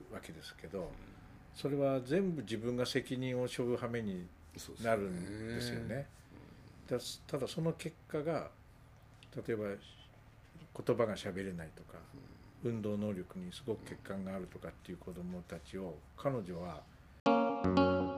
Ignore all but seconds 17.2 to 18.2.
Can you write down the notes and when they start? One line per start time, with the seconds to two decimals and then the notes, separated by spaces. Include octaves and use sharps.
17.26 A#3 C#4
17.64 F#2
17.77 C#4